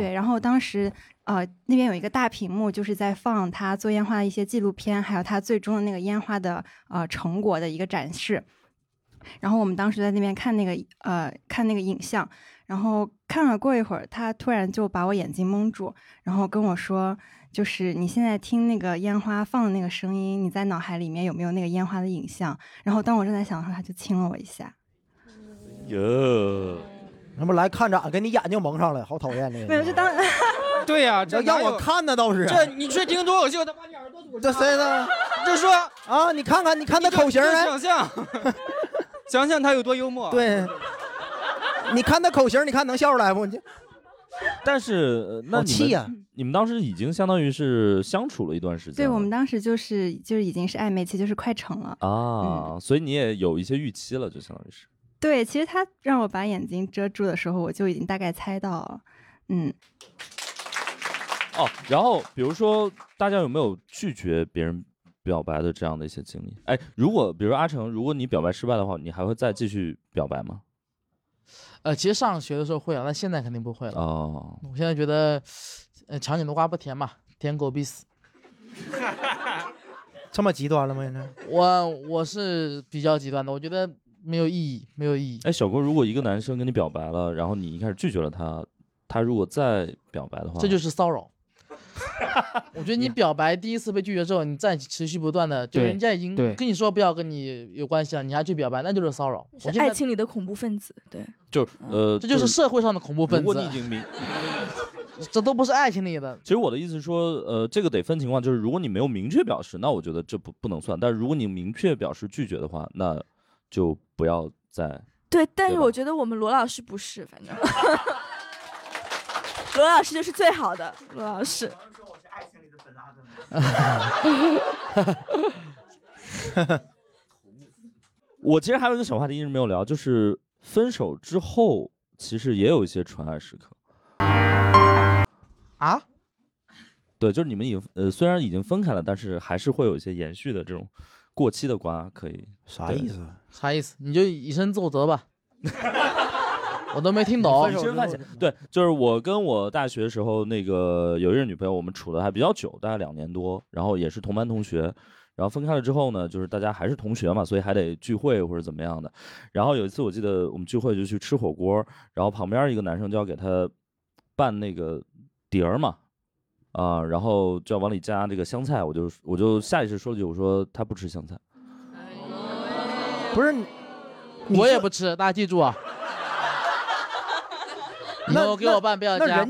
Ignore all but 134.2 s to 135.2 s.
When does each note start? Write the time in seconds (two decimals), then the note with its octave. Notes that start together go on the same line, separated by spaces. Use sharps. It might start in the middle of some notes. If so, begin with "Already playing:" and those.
Already playing: G2 D#3
134.30 A#3
134.52 G2
134.74 G3 C6
134.96 G2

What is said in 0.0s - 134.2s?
对，然后当时呃那边有一个大屏幕，就是在放他做烟花的一些纪录片，还有他最终的那个烟花的呃成果的一个展示。然后我们当时在那边看那个呃看那个影像，然后看了过一会儿，他突然就把我眼睛蒙住，然后跟我说，就是你现在听那个烟花放的那个声音，你在脑海里面有没有那个烟花的影像？然后当我正在想的时候，他就亲了我一下。哟，那不来看展，给你眼睛蒙上了，好讨厌这个。没有，就当对呀、这要让我看呢，倒是。这你去听脱口秀，他把你耳朵堵上。这谁呢？就说啊，你看看，你看他口型你就呢？想象，想想他有多幽默。对，你看他口型，你看能笑出来不？你但是呃那好你们气呀你们当时已经相当于是相处了一段时间对了，我们当时就是就是已经是暧昧期，就是快成了。啊，所以你也有一些预期了，就相当于是。对，其实他让我把眼睛遮住的时候，我就已经大概猜到了。嗯，哦，然后比如说，大家有没有拒绝别人表白的这样的一些经历。哎，如果比如阿成，如果你表白失败的话，你还会再继续表白吗？呃，其实上学的时候会啊，但现在肯定不会了。哦，我现在觉得，呃，强扭的瓜不甜嘛，舔狗必死。这么极端了吗？现在我我是比较极端的，我觉得没有意义，没有意义。哎，小郭，如果一个男生跟你表白了，然后你一开始拒绝了他，他如果再表白的话，这就是骚扰。我觉得你表白第一次被拒绝之后，你再持续不断的，就人家已经跟你说不要跟你有关系了，你还去表白，那就是骚扰。我是爱情里的恐怖分子，对，就呃，这就是社会上的恐怖分子。如果你已经明，这都不是爱情里的。其实我的意思是说，呃，这个得分情况，就是如果你没有明确表示，那我觉得这不不能算；但是如果你明确表示拒绝的话，那就不要再。对，但是我觉得我们罗老师不是，反正罗老师就是最好的，罗老师。我其实还有一个小话题一直没有聊，就是分手之后，其实也有一些纯爱时刻